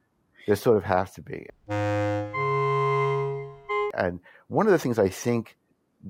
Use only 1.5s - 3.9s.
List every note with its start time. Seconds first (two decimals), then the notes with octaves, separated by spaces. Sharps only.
1.69 G#2
2.34 C#3 C6
3.69 G#4 C6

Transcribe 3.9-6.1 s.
and one of the things I think,